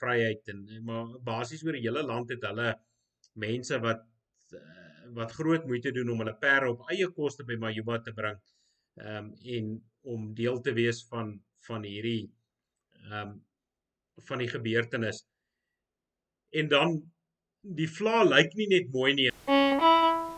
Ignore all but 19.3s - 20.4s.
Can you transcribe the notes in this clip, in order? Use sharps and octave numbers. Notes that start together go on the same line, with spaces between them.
C#4
E4